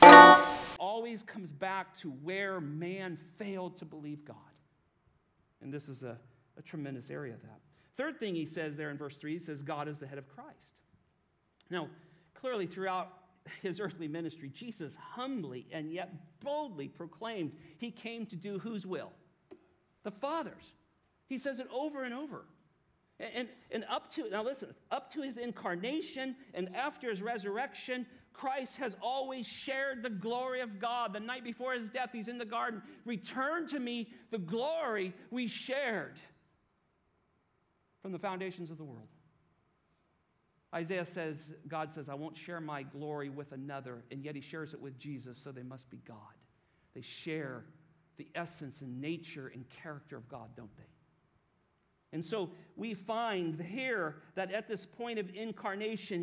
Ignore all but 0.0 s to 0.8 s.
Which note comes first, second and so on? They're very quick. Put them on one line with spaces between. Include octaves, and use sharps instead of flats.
F3 D4 B3 F#4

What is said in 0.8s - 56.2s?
always comes back to where man failed to believe God. And this is a, a tremendous area of that. Third thing he says there in verse 3, he says, God is the head of Christ. Now, clearly throughout his earthly ministry, Jesus humbly and yet boldly proclaimed he came to do whose will? The Father's. He says it over and over. And, and up to, now listen, up to his incarnation and after his resurrection, Christ has always shared the glory of God. The night before his death, he's in the garden. Return to me the glory we shared from the foundations of the world. Isaiah says, God says, I won't share my glory with another, and yet he shares it with Jesus, so they must be God. They share the essence and nature and character of God, don't they? And so we find here that at this point of incarnation,